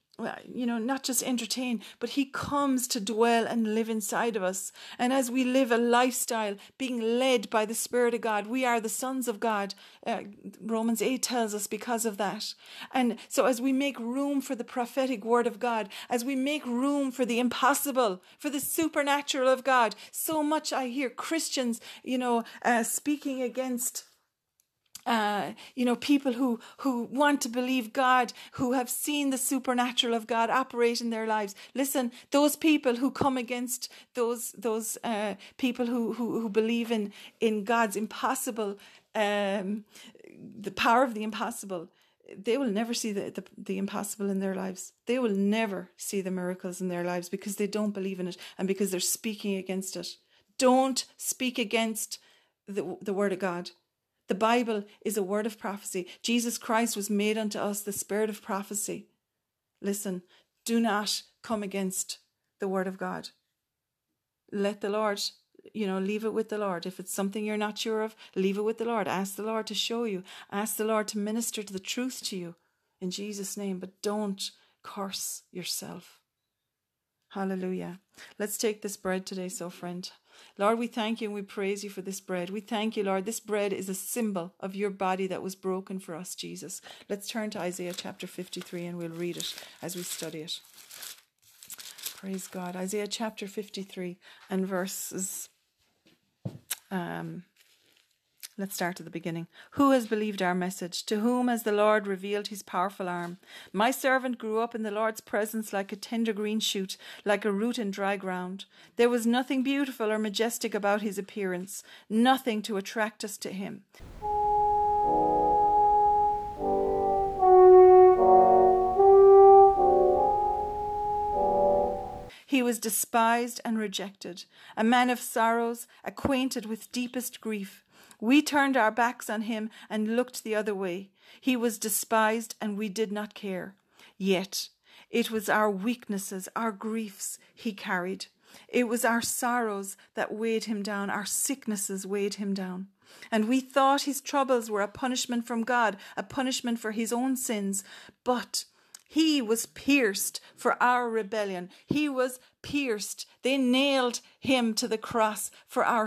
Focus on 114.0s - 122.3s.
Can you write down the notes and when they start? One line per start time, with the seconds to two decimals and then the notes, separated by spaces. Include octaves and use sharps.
114.22 G#4
115.01 D#3 F#3 B3
116.59 D3 G3 B3 G4
117.38 F#4
118.17 A#2 F#3 A#3 F#4
118.97 G4
119.75 D3 G3 C4 F#4
120.15 G#4
120.55 G#4
121.34 A#2 G3 B3